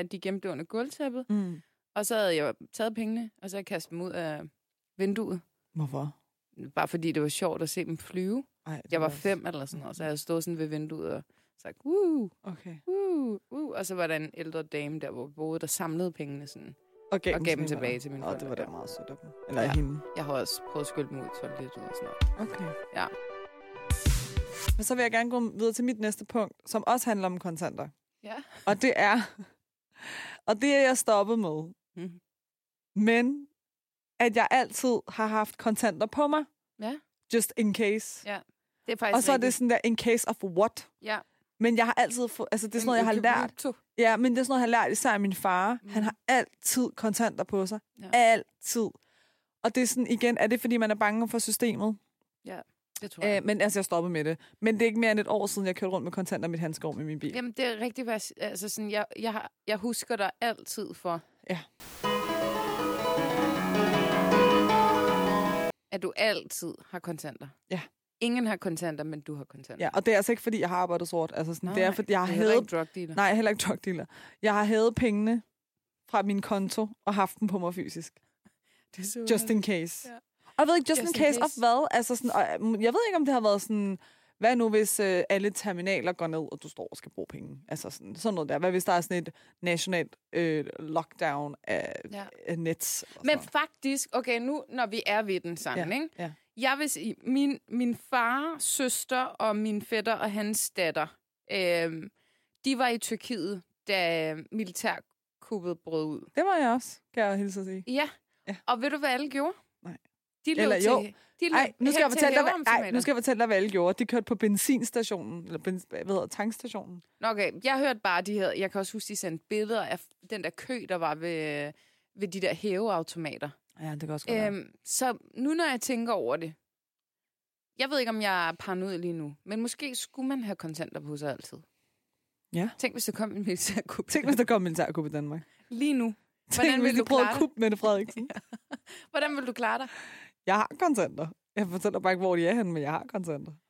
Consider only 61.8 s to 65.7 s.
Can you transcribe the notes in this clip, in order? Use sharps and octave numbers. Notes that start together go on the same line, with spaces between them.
G#3 B4
A2
E4
G#3 C#5
A4
A2
G#4
G#2 B4
C#5
A3
B4
E3 C#4
B3
G#2
C#4
F#2
G#3 G#4
F#4
E3 E4
F#2
G#3 B4
G#2
G#3 A4
G#4
G#2
B4
F#2
G#3
E3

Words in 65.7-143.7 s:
at du altid har kontanter. Ja. Ingen har kontanter, men du har kontanter. Ja, og det er altså ikke, fordi jeg har arbejdet sort. Altså sådan, Nej, det er, fordi jeg har hævet... ikke drug dealer. Nej, er heller ikke drug dealer. Jeg har hævet pengene fra min konto og haft dem på mig fysisk. Det så Just in case. Ja. Og jeg ved ikke, just, Just in case, case. of hvad? Altså sådan, og øh, jeg ved ikke, om det har været sådan... Hvad nu, hvis øh, alle terminaler går ned, og du står og skal bruge penge? Altså sådan, sådan noget der. Hvad hvis der er sådan et nationalt øh, lockdown af, Ja. af nets? eller Men sådan faktisk, okay, nu når vi er ved den sammen, Ja, ikke? ja. Jeg vil sige, min, min far, søster og min fætter og hans datter, øh, de var i Tyrkiet, da militærkuppet brød ud. Det var jeg også, kan jeg hilse at sige. Ja. Ja. Og ved du, hvad alle gjorde? Nej. De løb Eller til, jo. De løb Ej, nu skal, jeg fortælle dig, hvad, ej, nu skal jeg fortælle dig, hvad alle gjorde. De kørte på benzinstationen, eller bens, hvad hedder tankstationen. Nå, Okay, jeg hørte bare de her, jeg kan også huske, de sendte billeder af den der kø, der var ved, ved de der hæveautomater. Ja, det kan også godt Øhm, så nu når jeg tænker over det, jeg ved ikke, om jeg er paranoid lige nu, men måske skulle man have kontanter på sig altid. Ja. Tænk, hvis der kom en militærkup. Tænk, hvis der kom militærkup i Danmark. Lige nu. Tænk, Hvordan hvis vil de du klare at kuppe Mette Frederiksen. Hvordan vil du klare dig? Jeg har kontanter. Jeg fortæller bare ikke, hvor de er henne, men jeg har kontanter.